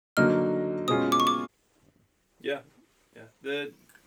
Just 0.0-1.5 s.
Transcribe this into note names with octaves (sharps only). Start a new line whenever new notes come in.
D3 F#3 A#3 D#4 F6
B2 G#3 C#4 F4 D#6
D6
C#6
D6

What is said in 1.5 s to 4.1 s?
Yeah, yeah. The